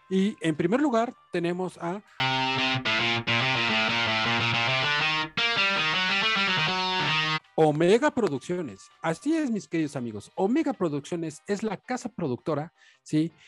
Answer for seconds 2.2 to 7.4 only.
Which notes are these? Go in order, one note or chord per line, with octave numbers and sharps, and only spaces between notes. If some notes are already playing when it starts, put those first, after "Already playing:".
Already playing: C3
C3
A2
A#2
A#2
C3
A#2
A2
A#2
A2
A#2
A#2
A#2
C3
D3
D#3
A#3
G3
D#3
F#3
G3
A3
G3
F#3
D#3
F#3
D3
D#3